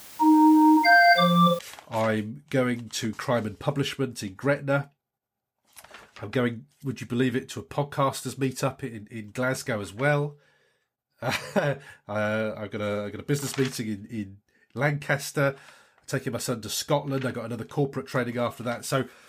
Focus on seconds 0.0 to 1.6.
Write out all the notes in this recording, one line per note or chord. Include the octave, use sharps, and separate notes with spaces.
D#4
F5 G6
F3 D6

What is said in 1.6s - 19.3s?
I'm going to Crime and Publishment in Gretna. I'm going, would you believe it, to a podcasters meetup in, in Glasgow as well. uh, I've got a, I've got a business meeting in, in Lancaster. Taking my son to Scotland. I got another corporate training after that. So